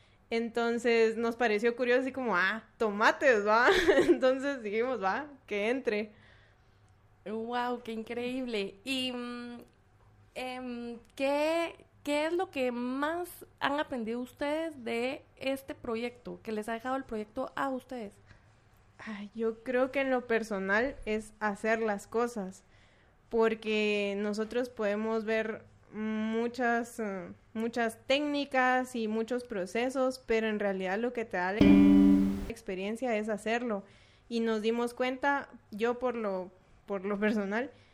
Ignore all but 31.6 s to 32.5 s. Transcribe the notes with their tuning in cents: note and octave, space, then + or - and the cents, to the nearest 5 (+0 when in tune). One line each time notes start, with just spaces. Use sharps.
G3 +15 D4 -45